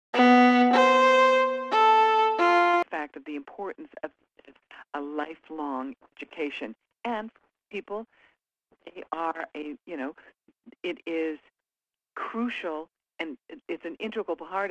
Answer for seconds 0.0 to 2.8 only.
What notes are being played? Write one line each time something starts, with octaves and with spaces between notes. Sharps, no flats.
B3
C5
A4
F4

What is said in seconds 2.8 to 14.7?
fact of the importance of a lifelong education. And people, they are a, you know, it is crucial and it's an integral part